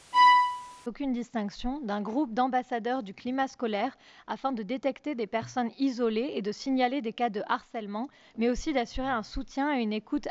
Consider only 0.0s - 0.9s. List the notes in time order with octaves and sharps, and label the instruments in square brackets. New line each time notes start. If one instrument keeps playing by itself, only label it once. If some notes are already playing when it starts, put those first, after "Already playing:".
[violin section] B5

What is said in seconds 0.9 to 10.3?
aucune distinction d'un groupe d'ambassadeurs du climat scolaire afin de détecter des personnes isolées et de signaler des cas de harcèlement, mais aussi d'assurer un soutien et une écoute